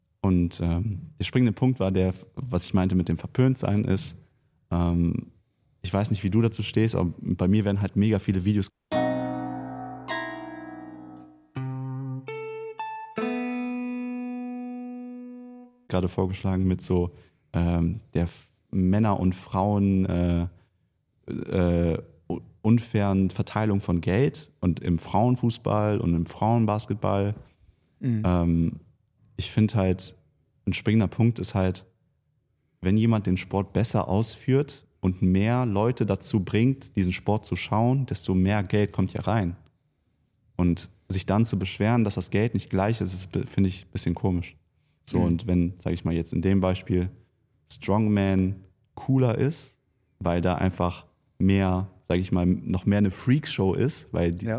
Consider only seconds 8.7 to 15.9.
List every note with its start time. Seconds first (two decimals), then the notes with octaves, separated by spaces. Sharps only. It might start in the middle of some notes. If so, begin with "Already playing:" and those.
8.92 B1 C4 D#4 A4 F#5 C#6
10.08 E4 A#5 C6
11.56 C3
12.28 A4
12.79 A5
13.18 A3 B3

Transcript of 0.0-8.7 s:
Und ähm, der springende Punkt war der, was ich meinte mit dem Verpöntsein ist, ähm, ich weiß nicht, wie du dazu stehst, aber bei mir werden halt mega viele Videos